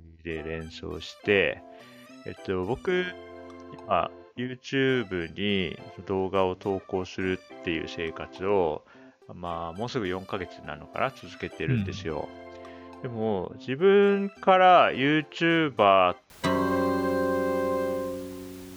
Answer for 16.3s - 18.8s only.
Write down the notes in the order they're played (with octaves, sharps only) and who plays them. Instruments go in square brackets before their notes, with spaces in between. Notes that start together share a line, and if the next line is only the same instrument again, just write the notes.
[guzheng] F#2 B5 [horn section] G3 C5